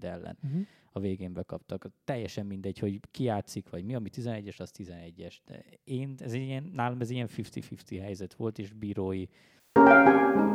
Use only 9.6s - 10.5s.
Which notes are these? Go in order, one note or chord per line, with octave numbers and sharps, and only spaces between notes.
A#3 C#4 G4 A#4
G5
F5
C4 G4 G#5
G#3 C4 D#4